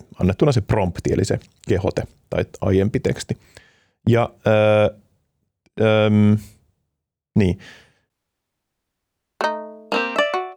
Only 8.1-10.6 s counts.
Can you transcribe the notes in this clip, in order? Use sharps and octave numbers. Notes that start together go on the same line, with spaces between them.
A3 D#4
A#3 C4 G4
D5 E5
F#4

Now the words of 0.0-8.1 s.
annettuna se prompti, eli se kehote tai aiempi teksti. Ja öö, öö, niin,